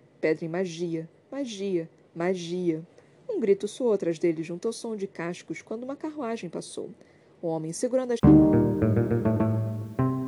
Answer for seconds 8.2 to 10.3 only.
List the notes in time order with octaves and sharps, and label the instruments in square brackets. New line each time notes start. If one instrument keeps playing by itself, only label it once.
[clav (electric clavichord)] D2 D3 [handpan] G3 A#3 D#4 G4
[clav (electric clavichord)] A#2
A2
A#2
A#2
A2 A3
A2 A3
C3 C4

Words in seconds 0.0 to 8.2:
pedra em magia, magia, magia. Um grito soou atrás dele junto ao som de cascos quando uma carruagem passou. O homem, segurando as